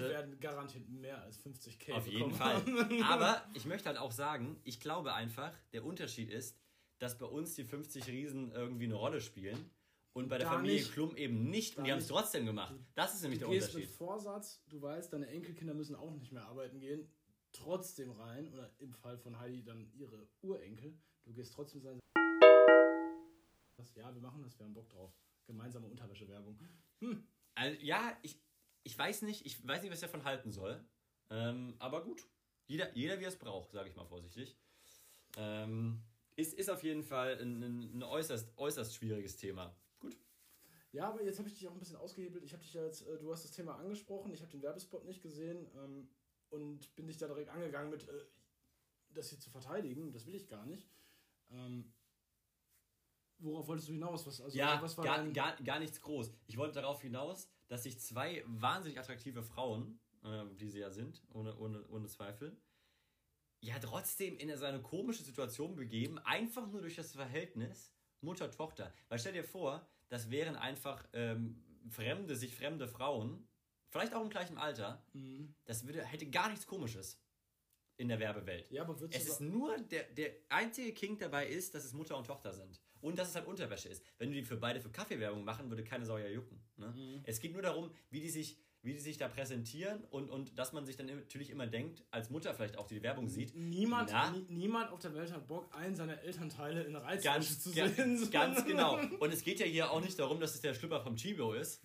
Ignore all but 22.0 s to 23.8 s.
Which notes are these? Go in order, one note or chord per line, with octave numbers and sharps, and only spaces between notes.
E4
G4 B4 D#5
E4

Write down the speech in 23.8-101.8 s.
sagst, ja, wir machen das, wir haben Bock drauf. Gemeinsame Unterwäschewerbung. Hm. Also, ja, ich, ich weiß nicht, ich weiß nicht, was ich davon halten soll. Ähm, aber gut. Jeder, jeder wie er es braucht, sage ich mal vorsichtig. Ähm, ist, ist auf jeden Fall ein, ein, ein äußerst, äußerst schwieriges Thema. Gut. Ja, aber jetzt habe ich dich auch ein bisschen ausgehebelt. Ich habe dich ja jetzt, äh, du hast das Thema angesprochen, ich habe den Werbespot nicht gesehen ähm, und bin dich da direkt angegangen mit, äh, das hier zu verteidigen, das will ich gar nicht. Ähm, worauf wolltest du hinaus? Was, also, ja, was war gar, gar, gar nichts groß. Ich wollte darauf hinaus, dass sich zwei wahnsinnig attraktive Frauen, äh, die sie ja sind, ohne, ohne, ohne Zweifel, ja trotzdem in so eine komische Situation begeben, einfach nur durch das Verhältnis Mutter-Tochter. Weil stell dir vor, das wären einfach ähm, fremde, sich fremde Frauen, vielleicht auch im gleichen Alter, mhm. das würde, hätte gar nichts Komisches in der Werbewelt. Ja, aber es ist nur der, der einzige King dabei ist, dass es Mutter und Tochter sind. Und dass es halt Unterwäsche ist. Wenn du die für beide für Kaffeewerbung machen, würde keine Sau ja jucken. Ne? Mhm. Es geht nur darum, wie die sich, wie die sich da präsentieren und, und dass man sich dann natürlich immer denkt, als Mutter vielleicht auch die Werbung sieht. Niemand, nie, niemand auf der Welt hat Bock, einen seiner Elternteile in Reizwäsche zu ganz, sehen. Ganz genau. Und es geht ja hier auch nicht darum, dass es der Schlüpper vom Chibo ist.